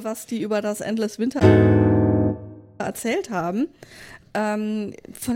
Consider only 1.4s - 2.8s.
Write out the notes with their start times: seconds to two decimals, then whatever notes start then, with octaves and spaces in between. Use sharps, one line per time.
1.41 E2 G#2 D3 D#4 F#4 A4